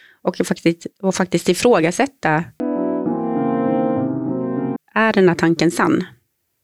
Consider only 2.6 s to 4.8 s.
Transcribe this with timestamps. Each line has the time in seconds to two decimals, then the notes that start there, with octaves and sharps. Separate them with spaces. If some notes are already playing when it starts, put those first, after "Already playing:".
Already playing: B3 D4 E4
2.75 F#3
3.06 E3 A#3 C4
3.36 C#3
3.66 D#3
3.96 C3
4.26 F#3 A#3 C4
4.56 C#3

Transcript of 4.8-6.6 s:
är den här tanken sann?